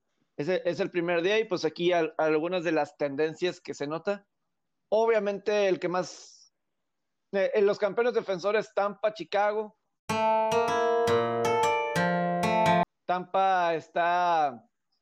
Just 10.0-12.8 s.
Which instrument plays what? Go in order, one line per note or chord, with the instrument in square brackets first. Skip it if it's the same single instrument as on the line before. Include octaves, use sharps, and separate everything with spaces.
[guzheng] A3
A#3
E4
A#2
A4
D5
F3
A3
F3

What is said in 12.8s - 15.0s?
Tampa está,